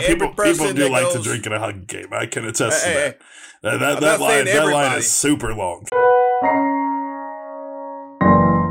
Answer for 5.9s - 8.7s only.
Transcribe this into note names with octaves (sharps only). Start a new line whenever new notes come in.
B4 F#5
C#4 D#5 A#5 A#6 C7
F#1 E3 D5 G5 C6 A#6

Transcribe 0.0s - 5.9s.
every People person people do that like to drink in a hockey game. I can attest Hey, to hey, that. That that, that not line that line is super long.